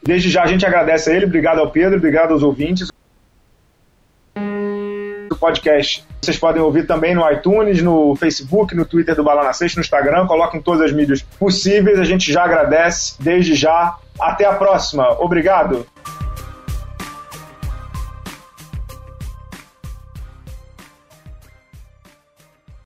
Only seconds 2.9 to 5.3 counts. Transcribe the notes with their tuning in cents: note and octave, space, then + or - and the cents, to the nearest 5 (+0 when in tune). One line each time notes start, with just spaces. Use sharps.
G#3 -30